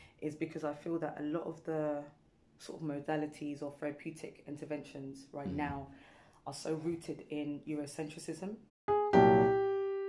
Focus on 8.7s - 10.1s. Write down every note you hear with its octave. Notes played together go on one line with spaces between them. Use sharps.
G#4
C2 A#2 F#3 G4